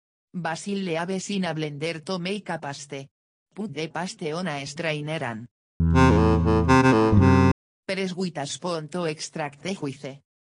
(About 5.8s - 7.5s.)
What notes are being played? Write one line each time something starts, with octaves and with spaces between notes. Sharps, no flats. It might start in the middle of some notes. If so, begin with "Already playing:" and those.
Already playing: E2
C3
G#2
A2
A2
C3
C3
A2
G#2
F#2 C3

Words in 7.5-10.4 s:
press with a spoon to extract the juice.